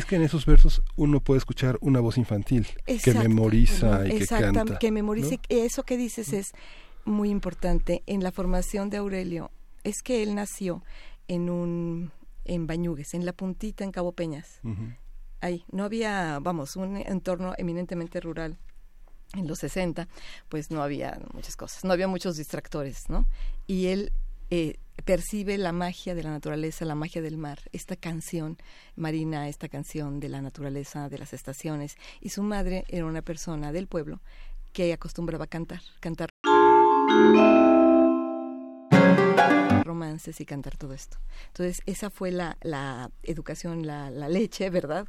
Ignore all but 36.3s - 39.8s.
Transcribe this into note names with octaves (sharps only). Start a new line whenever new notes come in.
D4 F4 G#4 A5 C6
C#4
A3 D#4 F4 F#4 G#4
C4 E4 D#5 E5 G5
C#2 F#3 G#3 C#4 C5 C#5
G4
B4 C#5 F5 G5 G#5
D4
G2 B3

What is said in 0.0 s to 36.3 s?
es que en esos versos uno puede escuchar una voz infantil que Exacto. memoriza y que Exactamente, canta. que memorice. ¿no? Eso que dices es muy importante en la formación de Aurelio. Es que él nació en un en Bañugues, en la puntita en Cabo Peñas. Ahí no había, vamos, un entorno eminentemente rural. En los 60, pues no había muchas cosas, no había muchos distractores, ¿no? Y él eh, percibe la magia de la naturaleza, la magia del mar, esta canción marina, esta canción de la naturaleza, de las estaciones. Y su madre era una persona del pueblo que acostumbraba a cantar, cantar